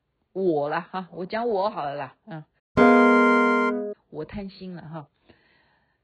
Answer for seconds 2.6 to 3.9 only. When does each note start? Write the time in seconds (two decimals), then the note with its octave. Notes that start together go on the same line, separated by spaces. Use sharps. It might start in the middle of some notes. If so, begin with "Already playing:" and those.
2.77 G#3 B3 A#4 F5 C6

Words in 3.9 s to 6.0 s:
我贪心了哈。